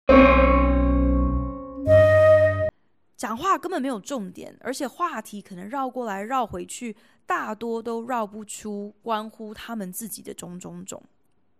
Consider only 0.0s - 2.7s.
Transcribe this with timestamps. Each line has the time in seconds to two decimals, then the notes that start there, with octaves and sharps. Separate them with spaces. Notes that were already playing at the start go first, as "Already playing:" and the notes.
0.09 B1 C4 C#4 C5 C#5
1.87 G2 D#5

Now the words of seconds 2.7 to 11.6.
讲话根本没有重点，而且话题可能绕过来绕回去，大多都绕不出关乎他们自己的种种种。